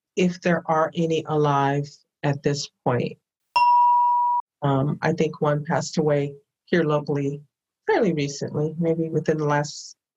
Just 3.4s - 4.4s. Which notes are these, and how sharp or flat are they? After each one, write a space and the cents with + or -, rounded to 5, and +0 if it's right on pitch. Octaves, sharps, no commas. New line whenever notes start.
B5 -35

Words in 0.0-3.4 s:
if there are any alive at this point.